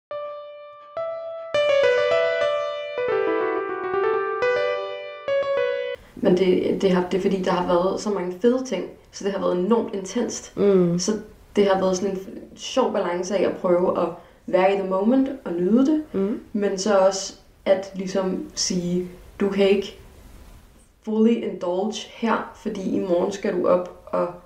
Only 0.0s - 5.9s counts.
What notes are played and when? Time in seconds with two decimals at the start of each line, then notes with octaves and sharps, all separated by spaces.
0.11 D5
0.97 E5
1.54 D5
1.69 C#5
1.83 B4
1.98 D5
2.11 E5
2.41 D5
2.98 B4
3.08 A4
3.12 G4
3.27 E4
3.41 F#4
3.55 G4
3.69 F#4
3.84 F#4
3.94 G4
4.03 A4
4.14 G4
4.42 B4
4.56 D5
5.28 C#5
5.43 C#5
5.57 B4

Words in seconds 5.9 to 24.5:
Men det, det, har, det er fordi, der har været så mange fede ting, så det har været enormt intenst. Mm. Så det har været sådan en sjov balance af at prøve at være i the moment og nyde det, Mm. men så også at ligesom sige, du kan ikke fully indulge her, fordi i morgen skal du op og